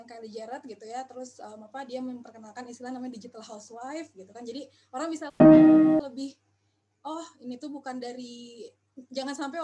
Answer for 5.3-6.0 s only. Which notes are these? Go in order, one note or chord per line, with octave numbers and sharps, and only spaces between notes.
D#3 D#5